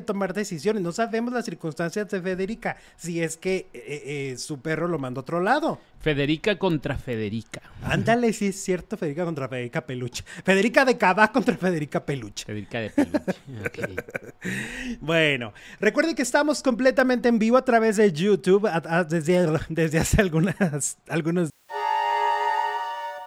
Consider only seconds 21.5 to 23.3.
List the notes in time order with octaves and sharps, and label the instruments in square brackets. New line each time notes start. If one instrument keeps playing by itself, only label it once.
[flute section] G#4 A5 [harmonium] D5 F#5 [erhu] A#5